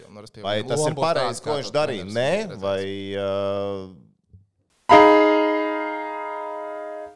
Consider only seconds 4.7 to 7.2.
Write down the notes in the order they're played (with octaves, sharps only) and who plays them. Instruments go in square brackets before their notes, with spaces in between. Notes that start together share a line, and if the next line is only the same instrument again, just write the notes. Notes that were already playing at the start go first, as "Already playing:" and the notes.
[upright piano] D#4 G#4 F5 A#5 B5